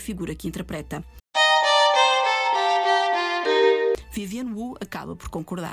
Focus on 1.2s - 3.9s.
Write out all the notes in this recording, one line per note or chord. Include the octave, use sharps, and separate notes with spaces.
D#5 G5 A#5
G5 A#5
A5
D5 G5 A#5
G5 A#5
C5
A4
A#5
G4 F5 A5
F5 A5
G4
F4
D#4 G4 A#4